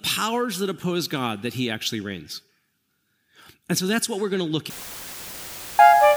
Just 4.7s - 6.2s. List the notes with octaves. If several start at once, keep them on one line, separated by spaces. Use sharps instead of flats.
F5 G#5
D5